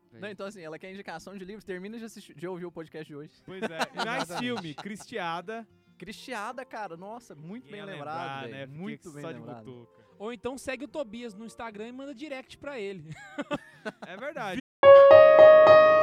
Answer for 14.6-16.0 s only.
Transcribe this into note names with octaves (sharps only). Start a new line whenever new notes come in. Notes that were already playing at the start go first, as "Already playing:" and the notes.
C#5
D#5
D#5
D#5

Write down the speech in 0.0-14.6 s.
Não, então assim, ela quer indicação de livros, termina de, assistir, de ouvir o podcast de hoje. Pois é. E mais filme, Cristiada. Cristiada, cara, nossa, muito bem Ia lembrado, lembrar, né? Muito bem só de lembrado. butuca. Ou então segue o Tobias no Instagram e manda direct pra ele. É verdade.